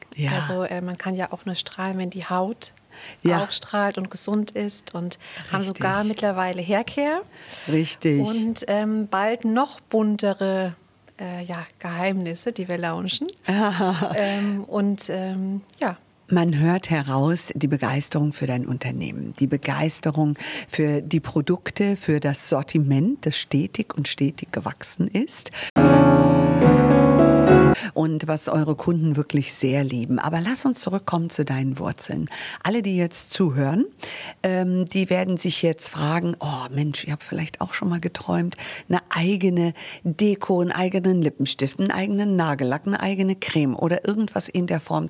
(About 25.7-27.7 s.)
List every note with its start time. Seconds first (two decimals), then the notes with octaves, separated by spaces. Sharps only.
25.76 E2 C#3 E3 D4
25.85 C#4
25.93 D4
26.61 D2 D3 B3
26.90 C#4
27.19 E4
27.47 D2 C#3 E3 F#4